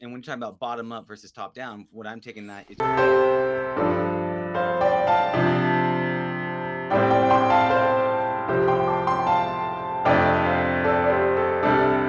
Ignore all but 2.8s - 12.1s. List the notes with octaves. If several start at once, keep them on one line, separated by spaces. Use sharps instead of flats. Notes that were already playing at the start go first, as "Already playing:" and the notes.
Already playing: C2 C3 C4 G4 A4
G4 C5
G2 F3 D4 A4 D5
C5 F5
D5 G5
F5 A5
C3 F3 D4
A2 G3 C4 D5 G5
D5 G5
G5 C6
F5 A5
C5 F5
C2 C3 F3 G4 C5
G5 C6
A5 D6
G5 C6
F5 A5
F2 C3 A3 D4 D5 G5
C5 F5
A4 D5
D5
G4 C5
A4
C2 C3 G3 D4 A4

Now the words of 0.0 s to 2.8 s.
And when you're talking about bottom up versus top down, what I'm taking that is